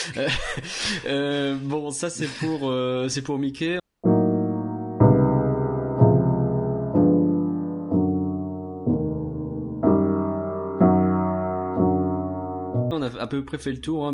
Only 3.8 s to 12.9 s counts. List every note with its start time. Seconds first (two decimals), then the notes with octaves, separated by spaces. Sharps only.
4.04 A2 F#3 A#3 D#4
5.00 C#2 C3 D#3 G3 B3
5.97 C#2 C3 F3 G#3
6.94 G2 D3 F3 G#3 B3
7.91 F#2 D3 F#3
8.87 F1 D#2 D#3
9.83 F#2 D#3 G3
10.80 F#2 D#3 F#3
11.76 F#2 D3 F#3
12.73 B2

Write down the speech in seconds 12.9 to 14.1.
On a à peu près fait le tour. Hein.